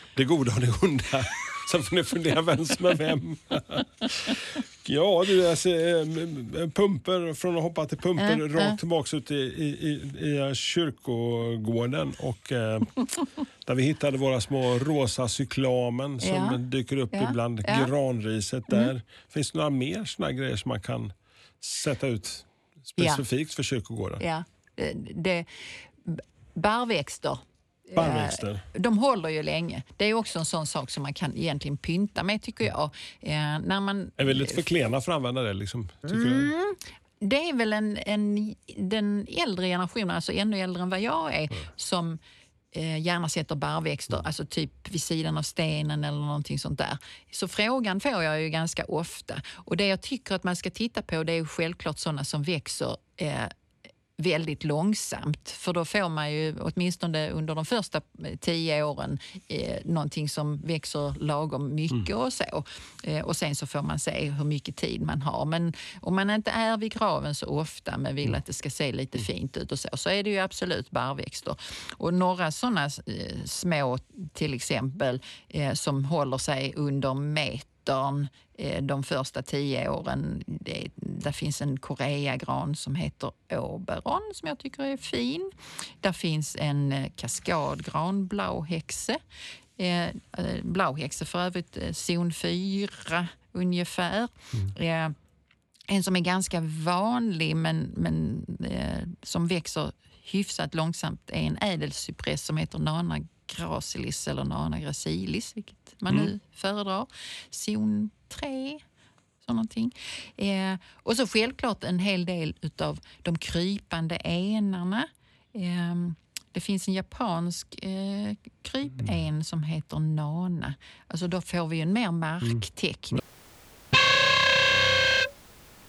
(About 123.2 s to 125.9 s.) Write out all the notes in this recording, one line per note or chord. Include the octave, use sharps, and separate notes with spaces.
C5 C#5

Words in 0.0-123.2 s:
Det goda och det onda. Så får ni fundera vem som är vem. Ja, du, alltså, eh, pumper, från att hoppa till pumper, Mm, rakt mm. tillbaka ut i, i, i, i kyrkogården. Och, eh, där vi hittade våra små rosa cyklamen som Ja. dyker upp Ja, ibland ja. Mm. granriset där. Finns det några mer såna grejer som man kan sätta ut specifikt för kyrkogården? Ja, det, barrväxter. Barrväxter. Eh, De håller ju länge. Det är också en sån sak som man kan egentligen pynta med tycker jag. Eh, när man, Är vi lite för klena för att använda det? Liksom? Mm. Det är väl en, en, den äldre generationen, alltså ännu äldre än vad jag är, som eh, gärna sätter barrväxter, alltså typ vid sidan av stenen eller någonting sånt där. Så frågan får jag ju ganska ofta. Och det jag tycker att man ska titta på det är självklart sådana som växer eh, väldigt långsamt. För då får man ju åtminstone under de första eh, tio åren eh, någonting som växer lagom mycket och så. Eh, och sen så får man se hur mycket tid man har. Men om man inte är vid graven så ofta men vill att det ska se lite fint ut och så, så är det ju absolut barrväxter. Och några sådana eh, små till exempel eh, som håller sig under meter eh, de första tio åren. Det, där finns en koreagran som heter Oberon som jag tycker är fin. Där finns en eh, kaskadgran, blauhäxe. Eh, blauhäxe för övrigt zon 4 ungefär. Eh, en som är ganska vanlig men, men som växer hyfsat långsamt är en ädelcypress som heter Nana gracilis eller Nana gracilis, vilket man nu föredrar. Zon 3, så någonting. Eh, och så självklart en hel del utav de krypande enarna. Eh, det finns en japansk eh, krypen som heter Nana. Alltså då får vi en mer marktäckning.